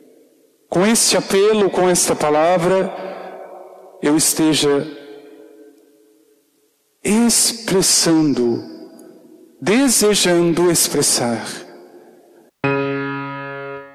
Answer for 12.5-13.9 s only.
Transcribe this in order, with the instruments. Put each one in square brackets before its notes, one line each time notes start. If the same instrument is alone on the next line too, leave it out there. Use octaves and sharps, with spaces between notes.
[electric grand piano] C#3 D#7